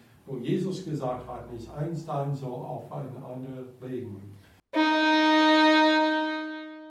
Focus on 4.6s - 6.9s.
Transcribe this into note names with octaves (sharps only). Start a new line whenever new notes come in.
D#4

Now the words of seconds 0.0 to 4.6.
Wo Jesus gesagt hat, nicht eins dann soll auf ein anderes legen.